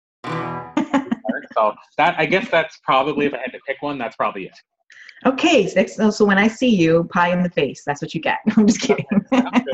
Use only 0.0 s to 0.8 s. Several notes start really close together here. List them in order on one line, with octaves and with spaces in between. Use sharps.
B2 D3 E3 E2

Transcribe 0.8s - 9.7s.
so that, I guess that's probably, if I had to pick one, that's probably it. Okay, so, so when I see you, pie in the face, that's what you get. I'm just kidding.